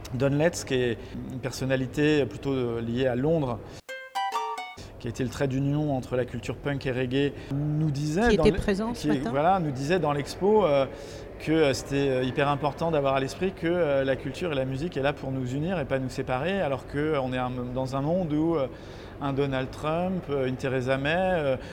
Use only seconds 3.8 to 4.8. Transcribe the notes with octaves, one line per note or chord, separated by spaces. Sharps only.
C5
G5 B5
A4 A#5 D6
F#5